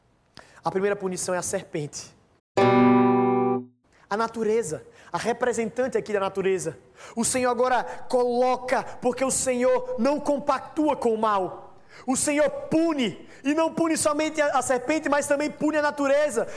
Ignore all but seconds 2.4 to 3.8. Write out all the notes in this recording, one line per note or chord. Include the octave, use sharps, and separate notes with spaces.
B2 G3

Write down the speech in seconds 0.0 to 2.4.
A primeira punição é a serpente.